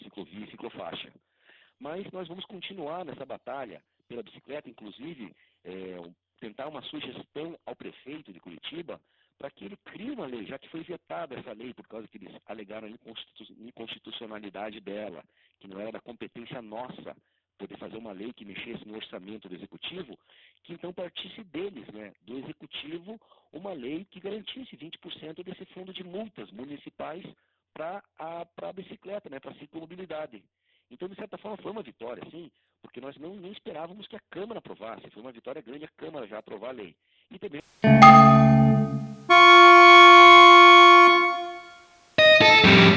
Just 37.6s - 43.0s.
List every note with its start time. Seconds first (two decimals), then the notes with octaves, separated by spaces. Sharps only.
37.84 C#2 A3
38.02 G5 D#6
39.30 F4 C#6
42.19 D#5
42.42 A4
42.64 F2 G3